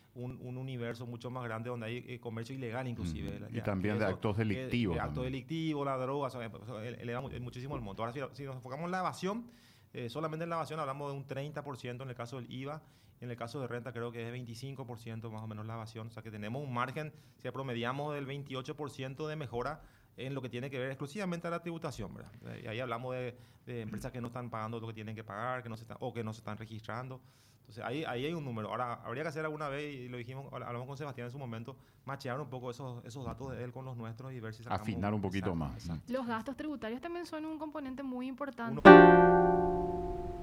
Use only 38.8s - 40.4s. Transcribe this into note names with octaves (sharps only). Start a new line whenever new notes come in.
F3 D4 F#4 G4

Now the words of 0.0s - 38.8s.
un, un, universo mucho más grande donde hay eh, comercio ilegal inclusive. y también de actos delictivos. De, actos delictivos, la droga, o sea, eleva muchísimo el monto. Ahora, si, si nos enfocamos en la evasión, eh, solamente en la evasión hablamos de un 30% en el caso del IVA, en el caso de renta creo que es 25% más o menos la evasión, o sea que tenemos un margen, si promediamos del 28% de mejora en lo que tiene que ver exclusivamente a la tributación, ¿verdad? Y ahí hablamos de, de, empresas que no están pagando lo que tienen que pagar, que no se están, o que no se están registrando. Entonces ahí, ahí hay un número. Ahora, habría que hacer alguna vez, y lo dijimos, hablamos con Sebastián en su momento, machear un poco esos, esos datos de él con los nuestros y ver si sacamos Afinar un poquito exacto, más. Exacto. Los gastos tributarios también son un componente muy importante.